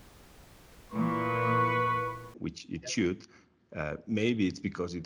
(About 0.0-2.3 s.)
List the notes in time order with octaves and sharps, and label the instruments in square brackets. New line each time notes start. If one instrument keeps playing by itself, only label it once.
[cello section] A#2 E3 [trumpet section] B4 C#6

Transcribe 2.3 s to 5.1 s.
which it should. Uh, maybe it's because it